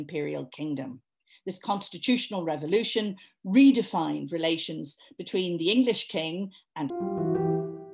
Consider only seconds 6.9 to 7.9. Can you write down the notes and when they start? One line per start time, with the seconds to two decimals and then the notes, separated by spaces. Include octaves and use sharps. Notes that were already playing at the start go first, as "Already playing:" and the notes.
Already playing: F4
7.00 G3
7.17 E3 F#4
7.35 E3 G4